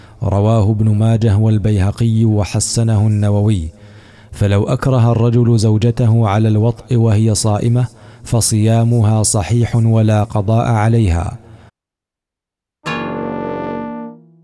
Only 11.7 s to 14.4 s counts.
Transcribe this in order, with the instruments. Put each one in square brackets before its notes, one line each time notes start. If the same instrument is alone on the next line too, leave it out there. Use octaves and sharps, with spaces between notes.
[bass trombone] F#1 [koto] E3 F4 C#5 [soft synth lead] A#3 [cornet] D4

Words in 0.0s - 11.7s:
رواه ابن ماجه والبيهقي وحسنه النووي. فلو أكره الرجل زوجته على الوطء وهي صائمة فصيامها صحيح ولا قضاء عليها.